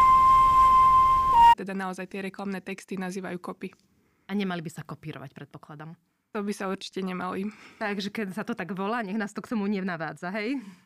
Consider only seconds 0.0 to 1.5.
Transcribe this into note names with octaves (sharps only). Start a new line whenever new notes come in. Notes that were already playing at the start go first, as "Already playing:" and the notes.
Already playing: C6
A#5